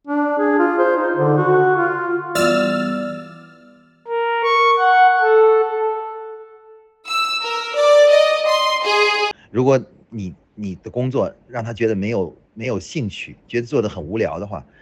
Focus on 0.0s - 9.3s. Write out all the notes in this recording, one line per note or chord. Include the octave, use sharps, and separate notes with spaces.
D4
G#4
F4
C5
D#4
D3
F#4
F4
E3 G3 B3 D5 E6 F6 A6
A#4
C#6
F#5
A4
E6
A#4
D5
D#5
C6
G#4